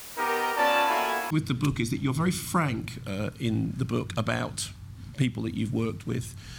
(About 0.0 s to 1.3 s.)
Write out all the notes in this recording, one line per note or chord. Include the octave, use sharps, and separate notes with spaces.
B3 D#4 G4 A#4
B3 C#4 F4 D5 A5
A#3 E4 F#4 A4 F5 G#5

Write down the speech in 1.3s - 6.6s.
with the book is that you're very frank uh, in the book about people that you've worked with.